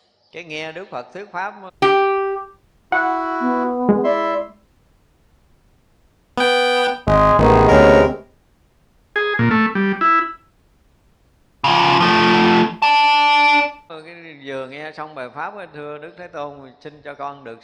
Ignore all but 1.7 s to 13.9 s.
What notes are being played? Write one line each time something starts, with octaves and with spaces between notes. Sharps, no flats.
G4
E4 F#4 F#5
B3
G#3
E4 D5 E5 C6
B3 G5
G#1 G#3
A1 C3 D#3 G#3 B3
D2 C#4 A#4
G#4
A#2
A3
G3
E4
C#3 F3
F3 A3
D5 A5